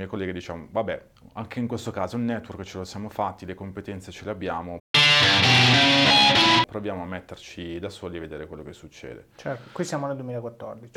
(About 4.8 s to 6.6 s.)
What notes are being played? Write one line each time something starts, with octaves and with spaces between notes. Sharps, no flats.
D3
G2
B2 G4
C#3
C#2 G#5
A#2 E4